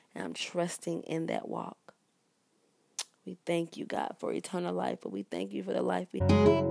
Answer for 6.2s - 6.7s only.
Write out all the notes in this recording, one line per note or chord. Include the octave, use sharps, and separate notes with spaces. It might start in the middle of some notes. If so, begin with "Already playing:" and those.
Already playing: F#2 C#3 F#3
G#3 G#4
E4